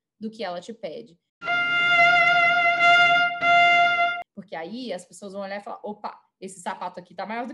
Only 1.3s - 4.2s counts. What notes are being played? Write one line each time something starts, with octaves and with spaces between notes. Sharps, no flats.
F5
F5
F5